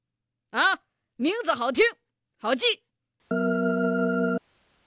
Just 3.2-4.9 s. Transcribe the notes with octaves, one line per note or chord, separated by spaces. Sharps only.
F#3 B3 A#4 E5 F6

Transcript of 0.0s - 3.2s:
啊，名字好听，好记，